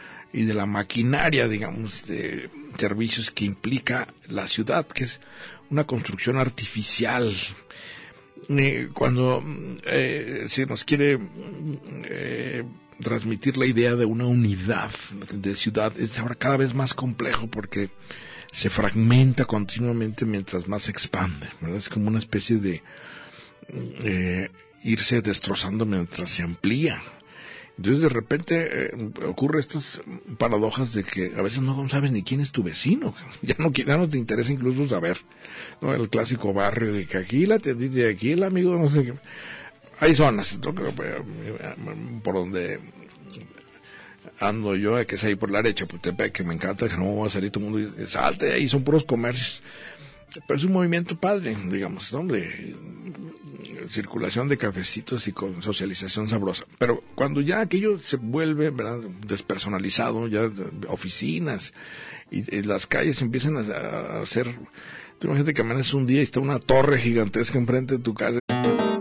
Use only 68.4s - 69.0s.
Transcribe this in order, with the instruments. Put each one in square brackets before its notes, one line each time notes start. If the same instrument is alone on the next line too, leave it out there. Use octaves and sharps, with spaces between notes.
[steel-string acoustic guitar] B2
[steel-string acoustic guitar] D#3 [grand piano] G#3 A#3
[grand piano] G3 A3 [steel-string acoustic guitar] D#4